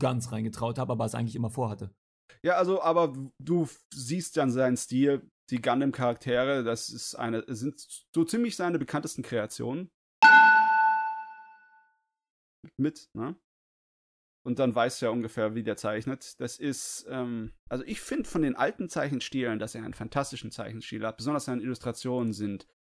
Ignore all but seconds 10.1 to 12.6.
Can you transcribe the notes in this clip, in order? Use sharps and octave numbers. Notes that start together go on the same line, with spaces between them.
A5 F#6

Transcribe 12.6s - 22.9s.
mit, ne? Und dann weißt du ja ungefähr, wie der zeichnet. Das ist, ähm, also ich finde von den alten Zeichenstilen, dass er einen fantastischen Zeichenstil hat. Besonders seine Illustrationen sind,